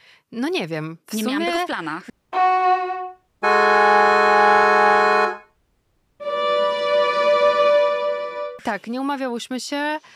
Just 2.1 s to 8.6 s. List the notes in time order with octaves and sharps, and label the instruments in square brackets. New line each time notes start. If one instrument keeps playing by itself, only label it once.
[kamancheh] F#4
[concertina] G#3 F#4 A4 G#5
[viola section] B4 D5